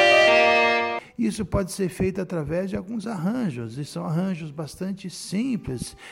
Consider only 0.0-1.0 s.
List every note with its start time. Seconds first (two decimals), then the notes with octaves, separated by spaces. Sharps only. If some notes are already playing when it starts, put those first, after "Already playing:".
Already playing: F4 G4 D5
0.11 D#5
0.28 A#3